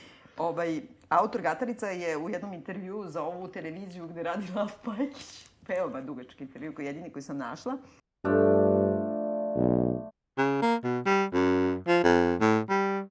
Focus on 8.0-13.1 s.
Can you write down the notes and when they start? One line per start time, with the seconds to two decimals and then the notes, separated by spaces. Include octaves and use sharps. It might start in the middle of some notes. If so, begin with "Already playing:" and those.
8.25 G2 F3 A3 D4
9.56 B1
10.38 C#3
10.62 A#3
10.84 B2
11.06 G3
11.33 F#2
11.87 F3
12.03 F2
12.41 A2
12.70 G3